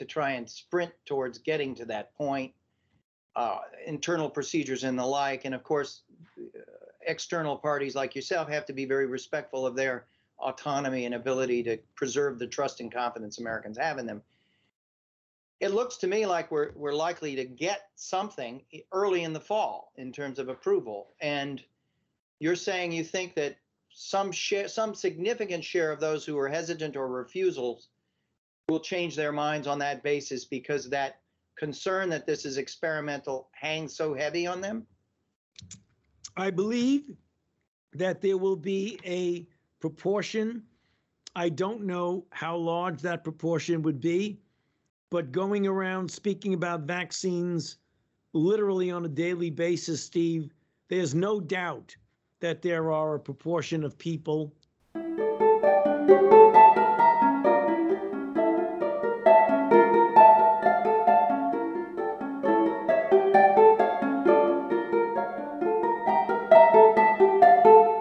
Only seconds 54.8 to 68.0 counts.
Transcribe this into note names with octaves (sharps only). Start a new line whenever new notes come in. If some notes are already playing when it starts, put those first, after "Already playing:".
E4
A4 D5
A4
D5 G5
D4
G4 C#5
A4
E5 A5
A#4
E5 A#5
C#4
F4 A#4 D5
E4
G4 D5
C#4
E4 A4 E5
F4
A#4 D5
A#4
C#5 E5 A5
C#4
F4 A#4
A#4
E5 A5
A#4
D5 F5
A4
D5 F5 A5
C#4
E4 A#4
F4
A4 D5 G5
C#4
E4 A4 C#5
A#4
C#5 E5
G4
D5 G5
A4
C#5 F5
C#4
F4 A4 D5
C#4
F4 A#4
A#4
C#5 F5
D4
F4 A4
A#4
E5 G5 A#5
A#4
E5 A#5
A4
E5 A5
G4
D5 F5
A4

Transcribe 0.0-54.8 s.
try and sprint towards getting to that point, uh, internal procedures and the like. And of course, uh, external parties like yourself have to be very respectful of their autonomy and ability to preserve the trust and confidence Americans have in them. It looks to me like we're we're likely to get something early in the fall in terms of approval. And you're saying you think that some share, some significant share of those who are hesitant or refusals will change their minds on that basis because that concern that this is experimental hangs so heavy on them? I believe that there will be a proportion. I don't know how large that proportion would be, but going around speaking about vaccines literally on a daily basis, Steve, there's no doubt that there are a proportion of people,